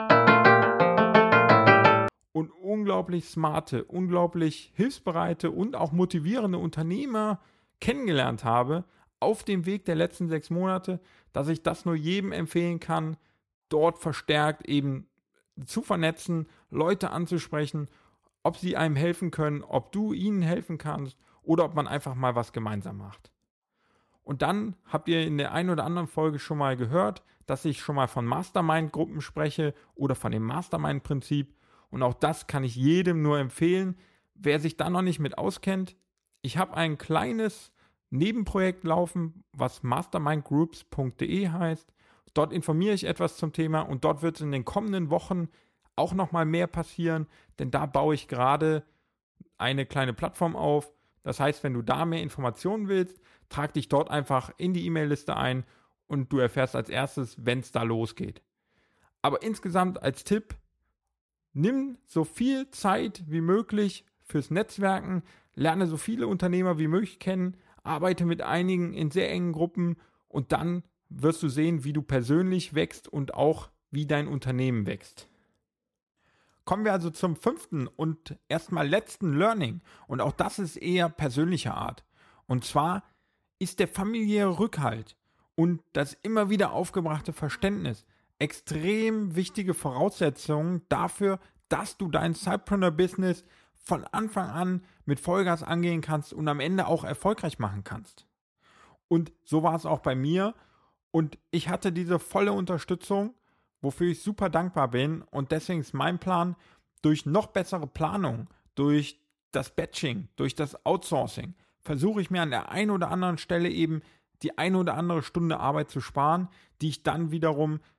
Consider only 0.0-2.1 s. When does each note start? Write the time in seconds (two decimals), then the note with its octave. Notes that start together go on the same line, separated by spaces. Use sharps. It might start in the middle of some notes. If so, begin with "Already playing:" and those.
Already playing: A3
0.10 A#2 E4
0.27 A3 F4
0.44 A#2 G4
0.62 A#2
0.80 F3
0.97 A3
1.14 A3 A4
1.32 A#2 F4
1.49 A2 E4
1.66 G3 G4
1.84 G3 A4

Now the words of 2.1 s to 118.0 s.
und unglaublich smarte, unglaublich hilfsbereite und auch motivierende Unternehmer kennengelernt habe auf dem Weg der letzten sechs Monate, dass ich das nur jedem empfehlen kann, dort verstärkt eben zu vernetzen, Leute anzusprechen, ob sie einem helfen können, ob du ihnen helfen kannst oder ob man einfach mal was gemeinsam macht. Und dann habt ihr in der einen oder anderen Folge schon mal gehört, dass ich schon mal von Mastermind-Gruppen spreche oder von dem Mastermind-Prinzip. Und auch das kann ich jedem nur empfehlen. Wer sich da noch nicht mit auskennt, ich habe ein kleines Nebenprojekt laufen, was mastermindgroups.de heißt. Dort informiere ich etwas zum Thema und dort wird in den kommenden Wochen auch noch mal mehr passieren, denn da baue ich gerade eine kleine Plattform auf, das heißt, wenn du da mehr Informationen willst, trag dich dort einfach in die E-Mail-Liste ein und du erfährst als erstes, wenn es da losgeht. Aber insgesamt als Tipp, nimm so viel Zeit wie möglich fürs Netzwerken, lerne so viele Unternehmer wie möglich kennen, arbeite mit einigen in sehr engen Gruppen und dann wirst du sehen, wie du persönlich wächst und auch wie dein Unternehmen wächst. Kommen wir also zum fünften und erstmal letzten Learning. Und auch das ist eher persönlicher Art. Und zwar ist der familiäre Rückhalt und das immer wieder aufgebrachte Verständnis extrem wichtige Voraussetzungen dafür, dass du dein Cypreneur-Business von Anfang an mit Vollgas angehen kannst und am Ende auch erfolgreich machen kannst. Und so war es auch bei mir. Und ich hatte diese volle Unterstützung wofür ich super dankbar bin. Und deswegen ist mein Plan, durch noch bessere Planung, durch das Batching, durch das Outsourcing, versuche ich mir an der einen oder anderen Stelle eben die eine oder andere Stunde Arbeit zu sparen, die ich dann wiederum